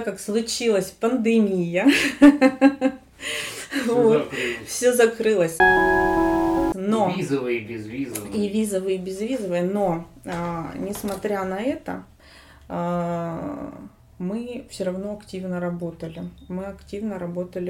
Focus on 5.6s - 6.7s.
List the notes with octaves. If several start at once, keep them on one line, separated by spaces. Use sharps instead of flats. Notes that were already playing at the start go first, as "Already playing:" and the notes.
Already playing: F#3 G#5
E4
E4
C#4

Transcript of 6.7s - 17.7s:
Но, и визовые, и безвизовые. И визовые, и безвизовые. Но, несмотря на это, мы все равно активно работали. Мы активно работали